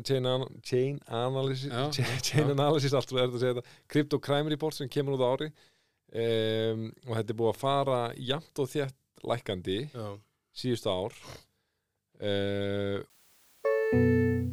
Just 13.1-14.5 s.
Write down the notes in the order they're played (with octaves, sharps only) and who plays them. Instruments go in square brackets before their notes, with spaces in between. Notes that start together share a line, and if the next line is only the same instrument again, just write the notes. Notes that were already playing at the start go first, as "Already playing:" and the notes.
[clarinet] A4 [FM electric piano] C#5
[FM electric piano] F#2 B2 B3